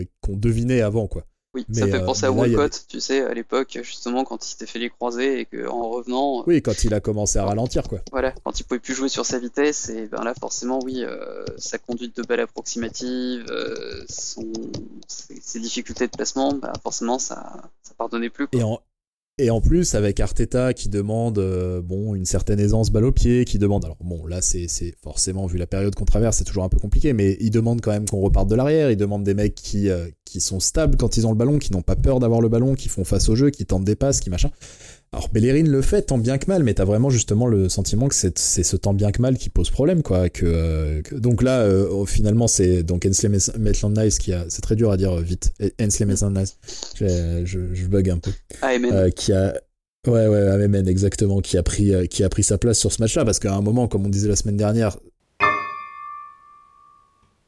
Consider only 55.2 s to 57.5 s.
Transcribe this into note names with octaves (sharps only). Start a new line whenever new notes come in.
C#6 D6 A6 C7 D#7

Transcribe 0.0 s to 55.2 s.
qu'on devinait avant quoi. Oui, ça fait penser à Walcott, tu sais, à l'époque, justement, quand il s'était fait les croisés et qu'en revenant. Oui, quand il a commencé à ralentir, quoi. Voilà, quand il pouvait plus jouer sur sa vitesse, et ben là, forcément, oui, sa conduite de balle approximative, son, ses, difficultés de placement, bah, forcément, ça, ça pardonnait plus. Quoi. Et en, et en plus, avec Arteta qui demande euh, bon une certaine aisance balle au pied, qui demande alors bon là c'est c'est forcément vu la période qu'on traverse c'est toujours un peu compliqué, mais il demande quand même qu'on reparte de l'arrière. Il demande des mecs qui euh, qui sont stables quand ils ont le ballon, qui n'ont pas peur d'avoir le ballon, qui font face au jeu, qui tentent des passes, qui machin. Alors Bellerin le fait tant bien que mal, mais t'as vraiment justement le sentiment que c'est ce tant bien que mal qui pose problème, quoi. Que, euh, donc là, euh, finalement, c'est donc Ensley Maitland Nice qui a, c'est très dur à dire euh, vite. Ensley Maitland Nice, je, je, bug un peu. Euh, qui a, ouais ouais, Amen exactement, qui a pris, qui a pris sa place sur ce match-là, parce qu'à un moment, comme on disait la semaine dernière,